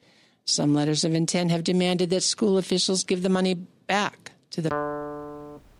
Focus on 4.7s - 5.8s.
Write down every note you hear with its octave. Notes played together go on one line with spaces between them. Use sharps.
D3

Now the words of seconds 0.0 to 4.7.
Some letters of intent have demanded that school officials give the money back to the